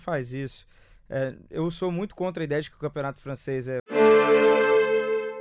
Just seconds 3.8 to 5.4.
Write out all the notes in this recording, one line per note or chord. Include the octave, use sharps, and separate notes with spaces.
D3 A3 D4 A4 C5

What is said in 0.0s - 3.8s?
faz isso. É, eu sou muito contra a ideia de que o campeonato francês é